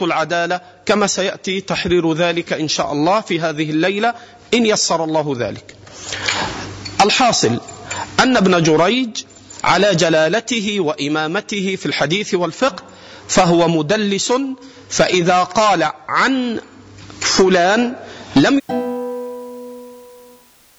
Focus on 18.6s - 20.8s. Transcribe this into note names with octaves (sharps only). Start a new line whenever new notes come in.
B3 E5 G5